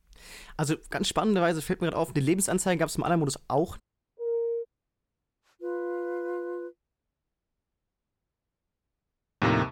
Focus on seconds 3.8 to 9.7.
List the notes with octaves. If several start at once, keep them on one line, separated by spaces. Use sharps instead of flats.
A#4
F4 B4
D#2 A2 C3 D#3 F3 A#5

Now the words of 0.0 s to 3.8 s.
Also ganz spannenderweise fällt mir gerade auf, die Lebensanzeige gab es im anderen Modus auch